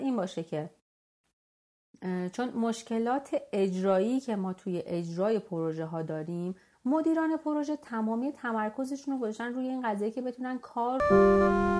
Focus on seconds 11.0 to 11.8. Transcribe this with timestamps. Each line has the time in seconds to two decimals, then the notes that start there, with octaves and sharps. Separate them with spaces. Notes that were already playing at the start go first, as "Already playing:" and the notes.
Already playing: D5
11.10 G3 F4 G4
11.40 F4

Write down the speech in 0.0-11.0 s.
این باشه که چون مشکلات اجرایی که ما توی اجرای پروژه ها داریم مدیران پروژه تمامی تمرکزشون رو گذاشتن روی این قضیه که بتونن کار